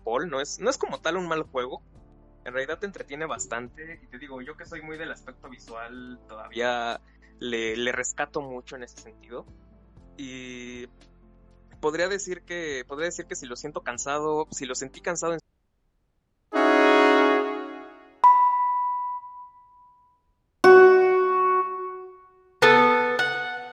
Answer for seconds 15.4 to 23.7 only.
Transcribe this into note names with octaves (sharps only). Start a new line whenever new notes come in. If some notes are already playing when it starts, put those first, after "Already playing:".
C#4 D#4 E4 F#4 G#4
B5
F#4
B3 A4
F#5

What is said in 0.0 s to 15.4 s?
Paul. No es, no es como tal un mal juego. En realidad te entretiene bastante. Y te digo, yo que soy muy del aspecto visual, todavía le, rescato mucho en ese sentido. Y podría decir que podría decir que si lo siento cansado, si lo sentí cansado en